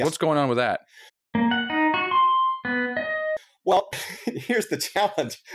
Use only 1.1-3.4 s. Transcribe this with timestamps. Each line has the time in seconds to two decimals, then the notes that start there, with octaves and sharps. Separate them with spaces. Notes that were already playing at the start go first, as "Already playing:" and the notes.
1.35 A#3
1.51 F#5
1.70 D#4
1.94 F#4
2.11 C6
2.65 B3
2.97 D#5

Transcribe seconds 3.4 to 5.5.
Well, here's the challenge.